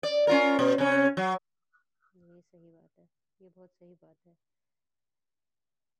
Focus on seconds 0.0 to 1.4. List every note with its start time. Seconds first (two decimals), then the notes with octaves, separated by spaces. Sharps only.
0.03 D5
0.27 C#4 F4 A#4
0.59 B2
0.78 C3 C#4
1.17 F#3